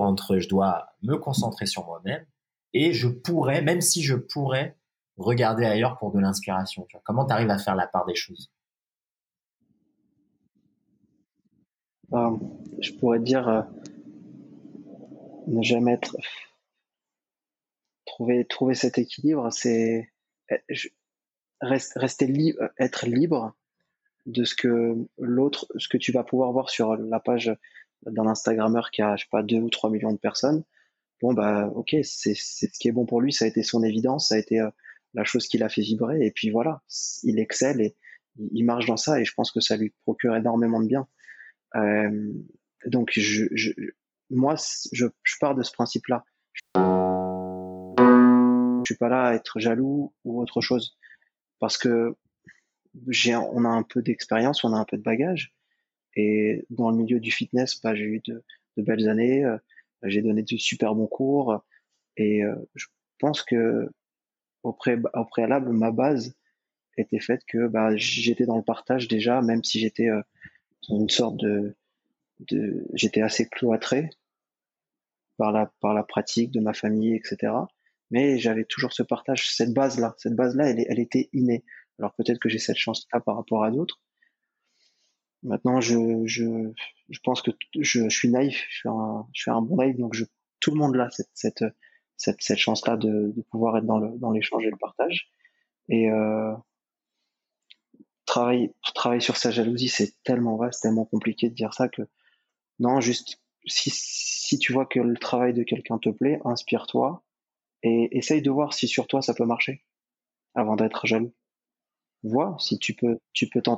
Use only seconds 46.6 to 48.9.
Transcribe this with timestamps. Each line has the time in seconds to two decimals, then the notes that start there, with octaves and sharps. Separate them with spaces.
46.75 F#2
47.98 B2